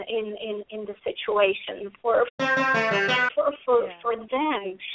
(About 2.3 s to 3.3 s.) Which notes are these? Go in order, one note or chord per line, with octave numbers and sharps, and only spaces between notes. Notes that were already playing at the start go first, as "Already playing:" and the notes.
C4
C4
A3
G3
B3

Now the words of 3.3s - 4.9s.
for for yeah. for them